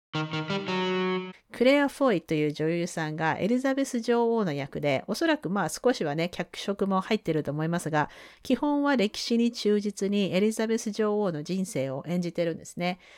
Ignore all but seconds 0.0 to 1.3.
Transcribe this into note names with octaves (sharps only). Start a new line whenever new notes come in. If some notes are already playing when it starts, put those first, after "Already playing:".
D#3
D#3
G3
F#3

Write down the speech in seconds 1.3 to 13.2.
クレア・フォイという女優さんがエリザベス女王の役で、おそらくまあ少しはね、脚色も入ってると思いますが、基本は歴史に忠実にエリザベス女王の人生を演じてるんですね。